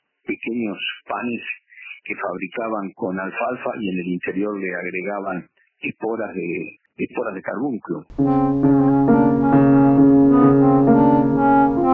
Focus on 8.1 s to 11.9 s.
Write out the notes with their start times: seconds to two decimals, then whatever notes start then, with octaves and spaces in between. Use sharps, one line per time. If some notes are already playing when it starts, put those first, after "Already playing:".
8.18 C#3 C4
8.63 C#3 D4
8.71 C#4
8.81 C4
8.89 C#4
9.08 A#3 D4
9.38 C#4
9.52 C#3
9.68 C#4
9.98 C#3
10.28 B3
10.42 C#3
10.57 C4
10.87 A#3 D4
11.32 C#3 C#4
11.77 C4 F4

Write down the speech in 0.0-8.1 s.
pequeños panes que fabricaban con alfalfa y en el interior le agregaban esporas de esporas de carbúnculo.